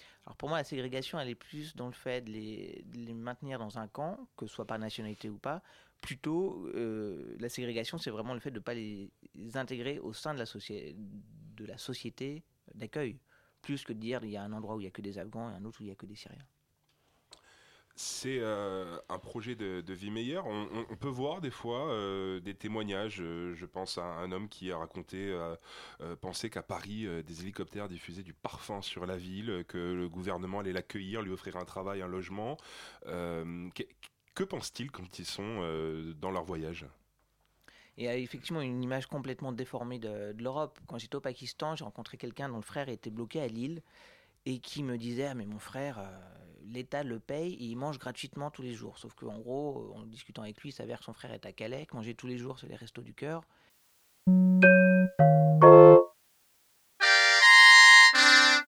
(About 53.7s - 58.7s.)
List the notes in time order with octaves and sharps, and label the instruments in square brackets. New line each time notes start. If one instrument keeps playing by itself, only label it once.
[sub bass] F#3
[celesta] C#5 G6 D#7
[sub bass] D#3 [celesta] C#5 F5
[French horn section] F4 A4 C5 [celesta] D#5 A#5 C#6
[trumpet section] G4 A#4 D5 F5 G5
G#5 A#5 C6
C4 D4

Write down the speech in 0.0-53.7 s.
Alors pour moi, la ségrégation, elle est plus dans le fait de les, maintenir dans un camp, que ce soit par nationalité ou pas. Plutôt, euh, la ségrégation, c'est vraiment le fait de ne pas les intégrer au sein de la, de la société d'accueil. Plus que de dire il y a un endroit où il n'y a que des Afghans et un autre où il n'y a que des Syriens. C'est euh, un projet de, vie meilleure. On, peut voir des fois euh, des témoignages. euh, je pense à un homme qui a raconté, euh, penser qu'à Paris, des hélicoptères diffusaient du parfum sur la ville, que le gouvernement allait l'accueillir, lui offrir un travail, un logement. Que pense-t-il quand ils sont dans leur voyage? Et a effectivement une image complètement déformée de, de l'Europe. Quand j'étais au Pakistan, j'ai rencontré quelqu'un dont le frère était bloqué à Lille et qui me disait ah, mais mon frère, euh, l'État le paye et il mange gratuitement tous les jours. Sauf qu'en gros, en discutant avec lui, il s'avère que son frère est à Calais, que manger tous les jours sur les restos du cœur